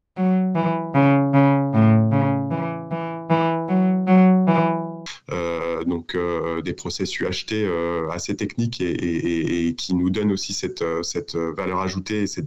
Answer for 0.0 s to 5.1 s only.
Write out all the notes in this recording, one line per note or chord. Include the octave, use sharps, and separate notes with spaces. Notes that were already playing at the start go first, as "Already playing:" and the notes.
F#3
E3
C#3
C#3
A2
C#3
E3
E3
E3
F#3
F#3
E3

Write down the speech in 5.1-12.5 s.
Euh, donc des process UHT assez techniques et, et, et, qui nous donnent aussi cette, cette valeur ajoutée et cette